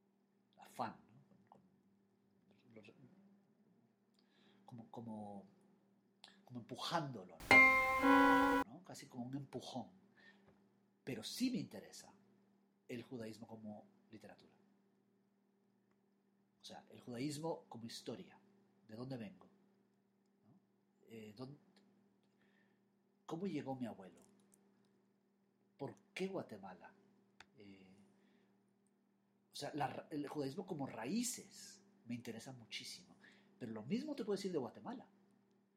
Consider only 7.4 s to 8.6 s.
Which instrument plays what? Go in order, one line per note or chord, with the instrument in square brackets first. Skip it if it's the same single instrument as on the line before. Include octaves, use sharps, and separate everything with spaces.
[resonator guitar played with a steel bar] C4 [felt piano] C7
[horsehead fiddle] C#4 B4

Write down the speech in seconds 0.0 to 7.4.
afán. como, como como empujándolo,